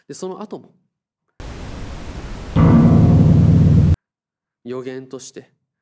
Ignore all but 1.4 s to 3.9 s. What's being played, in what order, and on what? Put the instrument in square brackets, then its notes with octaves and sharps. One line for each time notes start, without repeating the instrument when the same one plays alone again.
[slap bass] D1 F2 E3 A#3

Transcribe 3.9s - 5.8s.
予言として